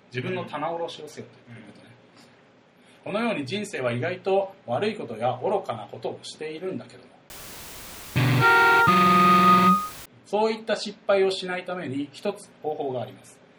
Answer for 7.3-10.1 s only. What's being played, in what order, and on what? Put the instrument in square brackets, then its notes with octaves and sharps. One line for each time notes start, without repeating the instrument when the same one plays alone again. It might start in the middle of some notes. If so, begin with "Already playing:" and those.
[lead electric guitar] B2 D3
[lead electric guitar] F#4 G4 [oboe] A#4
[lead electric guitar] F#3 F4 [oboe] D#6